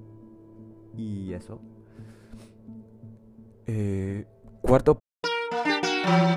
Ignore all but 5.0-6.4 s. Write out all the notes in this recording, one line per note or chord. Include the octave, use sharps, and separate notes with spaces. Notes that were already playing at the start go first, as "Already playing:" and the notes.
A#4
A#3
D4 G4
A#3 F#4
E3 F#3